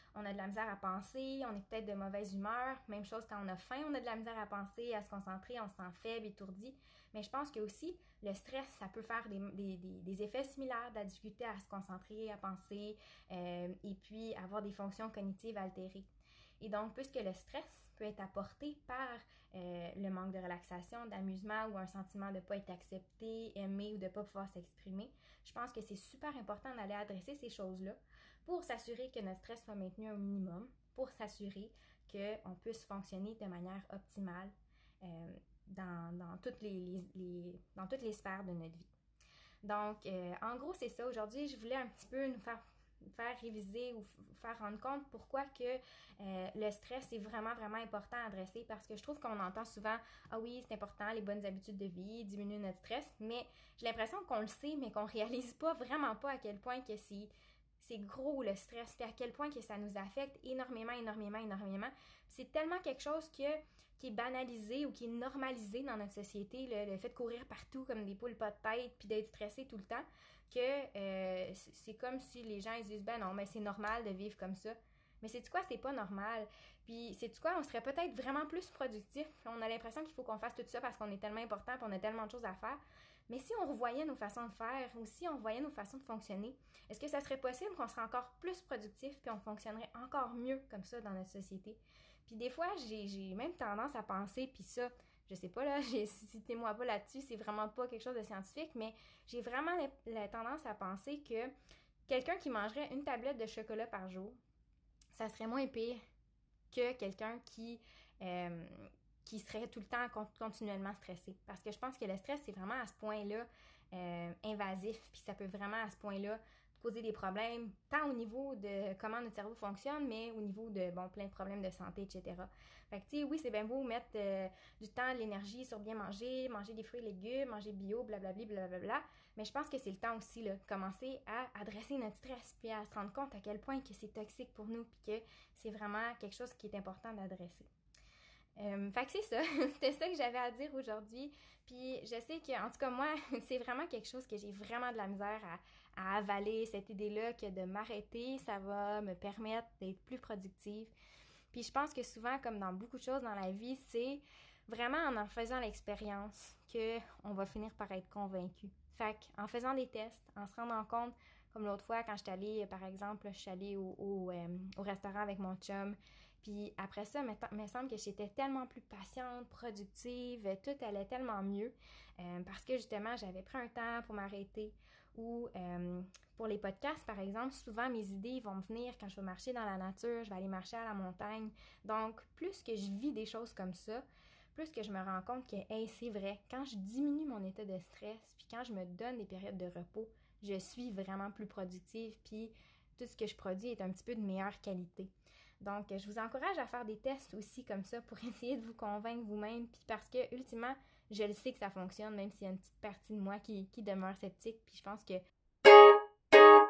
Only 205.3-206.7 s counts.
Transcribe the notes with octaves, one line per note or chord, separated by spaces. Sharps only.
D#4 G#4 C#5
D#4 G#4 C#5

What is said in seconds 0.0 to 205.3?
on a de la misère à penser, on est peut-être de mauvaise humeur. Même chose quand on a faim, on a de la misère à penser, à se concentrer, on se sent faible, étourdi. Mais je pense que aussi, le stress, ça peut faire des, effets similaires, de la difficulté à se concentrer, à penser, euh, et puis avoir des fonctions cognitives altérées. Et donc, puisque le stress peut être apporté par euh, le manque de relaxation, d'amusement ou un sentiment de ne pas être accepté, aimé ou de ne pas pouvoir s'exprimer, je pense que c'est super important d'aller adresser ces choses-là pour s'assurer que notre stress soit maintenu au minimum, pour s'assurer qu'on puisse fonctionner de manière optimale euh, dans, toutes les, dans toutes les sphères de notre vie. Donc, euh, en gros, c'est ça. Aujourd'hui, je voulais un petit peu nous faire faire réviser ou faire rendre compte pourquoi que euh, le stress est vraiment, vraiment important à adresser parce que je trouve qu'on entend souvent Ah oui, c'est important, les bonnes habitudes de vie, diminuer notre stress, mais j'ai l'impression qu'on le sait, mais qu'on réalise pas vraiment pas à quel point que c'est c'est gros le stress, puis à quel point que ça nous affecte énormément, énormément, énormément. C'est tellement quelque chose qui est banalisé ou qui est normalisé dans notre société, le, fait de courir partout comme des poules pas de tête, puis d'être stressé tout le temps, que euh, c'est comme si les gens ils disent ben non, mais c'est normal de vivre comme ça. Mais c'est quoi, c'est pas normal? Puis c'est quoi, on serait peut-être vraiment plus productif? On a l'impression qu'il faut qu'on fasse tout ça parce qu'on est tellement important, et on a tellement de choses à faire. Mais si on revoyait nos façons de faire ou si on voyait nos façons de fonctionner, est-ce que ça serait possible qu'on serait encore plus productif puis on fonctionnerait encore mieux comme ça dans notre société? Puis des fois, j'ai même tendance à penser, puis ça, je sais pas là, citez-moi pas là-dessus, c'est vraiment pas quelque chose de scientifique, mais j'ai vraiment la, tendance à penser que quelqu'un qui mangerait une tablette de chocolat par jour, ça serait moins pire que quelqu'un qui, euh, serait tout le temps continuellement stressé. Parce que je pense que le stress, c'est vraiment à ce point-là euh, invasif, puis ça peut vraiment à ce point-là causer des problèmes, tant au niveau de comment notre cerveau fonctionne, mais au niveau de, bon, plein de problèmes de santé, etc. Fait que, tu sais, oui, c'est bien beau mettre euh, du temps, de l'énergie sur bien manger, manger des fruits et légumes, manger bio, blablabla, blablabla, mais je pense que c'est le temps aussi, là, de commencer à adresser notre stress, puis à se rendre compte à quel point que c'est toxique pour nous, puis que c'est vraiment quelque chose qui est important d'adresser. Euh, que c'est ça, c'était ça que j'avais à dire aujourd'hui. Puis je sais que, en tout cas, moi, c'est vraiment quelque chose que j'ai vraiment de la misère à, avaler, cette idée-là que de m'arrêter, ça va me permettre d'être plus productive. Puis je pense que souvent, comme dans beaucoup de choses dans la vie, c'est vraiment en en faisant l'expérience qu'on va finir par être convaincu. Fait en faisant des tests, en se rendant compte comme l'autre fois, quand je suis allée, par exemple, je suis allée au, euh, au, restaurant avec mon chum. Puis après ça, il me semble que j'étais tellement plus patiente, productive, tout allait tellement mieux. Euh, parce que justement, j'avais pris un temps pour m'arrêter. Ou euh, pour les podcasts, par exemple, souvent mes idées vont me venir quand je vais marcher dans la nature, je vais aller marcher à la montagne. Donc, plus que je vis des choses comme ça, plus que je me rends compte que, c'est vrai, quand je diminue mon état de stress, puis quand je me donne des périodes de repos, je suis vraiment plus productive, puis tout ce que je produis est un petit peu de meilleure qualité. Donc, je vous encourage à faire des tests aussi comme ça pour essayer de vous convaincre vous-même, puis parce que, ultimement, je le sais que ça fonctionne, même s'il y a une petite partie de moi qui, demeure sceptique, puis je pense que